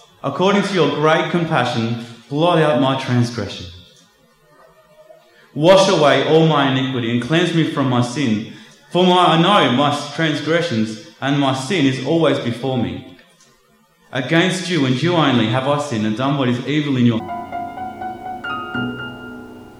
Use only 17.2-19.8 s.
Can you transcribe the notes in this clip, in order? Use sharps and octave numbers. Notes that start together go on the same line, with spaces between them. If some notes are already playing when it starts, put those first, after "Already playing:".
Already playing: F#2 F3 F#5 B5
F5
F5
F#5
F#5
F#5
F6
D#6
B1 B2 G#3 B3 F6
F6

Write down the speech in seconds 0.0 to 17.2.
according to your great compassion, blot out my transgression. Wash away all my iniquity and cleanse me from my sin. For my, I know my transgressions and my sin is always before me. Against you and you only have I sinned and done what is evil in your